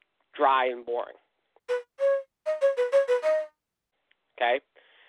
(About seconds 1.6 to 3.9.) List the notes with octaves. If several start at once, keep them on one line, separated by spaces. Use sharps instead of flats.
B4
C#5
D#5
C#5
B4
C#5
B4
D#5